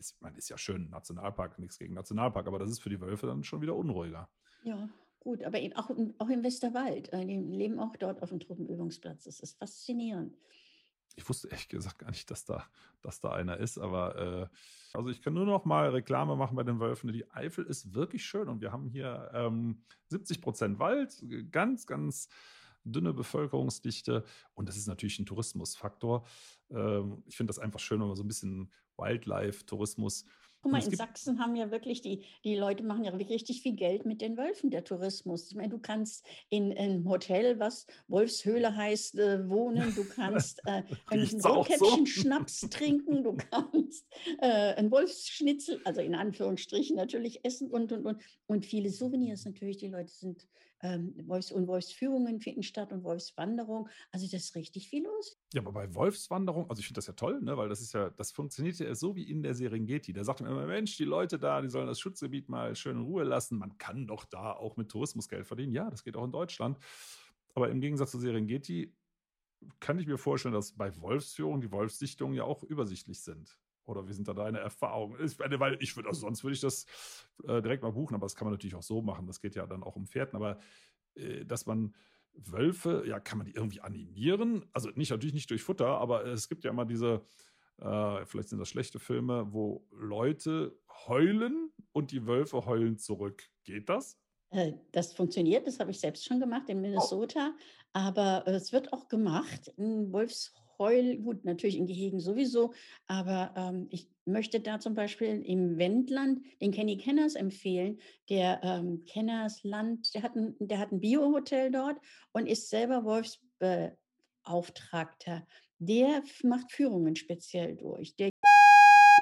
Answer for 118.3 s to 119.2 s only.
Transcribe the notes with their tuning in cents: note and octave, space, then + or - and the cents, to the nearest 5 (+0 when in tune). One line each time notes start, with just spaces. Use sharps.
G#5 -20